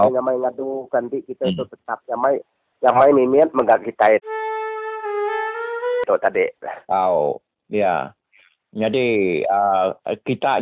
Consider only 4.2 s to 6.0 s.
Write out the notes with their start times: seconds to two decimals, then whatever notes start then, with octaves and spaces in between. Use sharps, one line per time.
4.24 A4
5.02 A4
5.05 G#4
5.28 A4
5.54 A#4
5.81 B4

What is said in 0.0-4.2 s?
Oh. nyamai ngadu. Kanti kita itu tetap nyamai. Nyamai mimiat megak kita